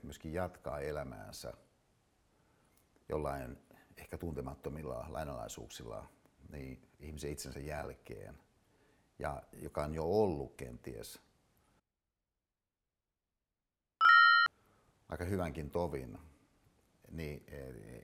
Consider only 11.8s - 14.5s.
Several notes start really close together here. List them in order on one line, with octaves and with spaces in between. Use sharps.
E6 F6 A#6